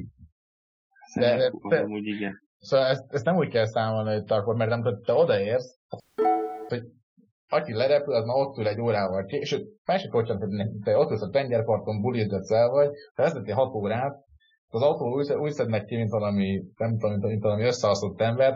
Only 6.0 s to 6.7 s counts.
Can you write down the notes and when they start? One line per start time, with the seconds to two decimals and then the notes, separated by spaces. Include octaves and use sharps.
6.18 A4
6.21 E4
6.25 F#5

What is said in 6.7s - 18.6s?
hogy aki lerepül, az már ott ül egy órával ki, és másik hogy te ott ülsz a tengerparton, bulizgatsz el vagy, ha vezetni 6 órát, az autó úgy, úgy szednek ki, mint valami, nem tudom, mint, mint valami összealszott ember,